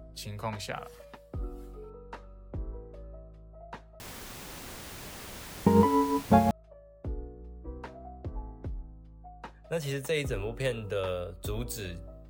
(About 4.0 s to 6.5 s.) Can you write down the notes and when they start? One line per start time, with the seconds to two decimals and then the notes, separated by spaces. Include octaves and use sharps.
5.66 F#2 G#3 A#4 A#5
5.83 C#4 A4 B5
6.30 C2 F#2 A3 C#5 F5 G#5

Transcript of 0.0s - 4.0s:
情况下，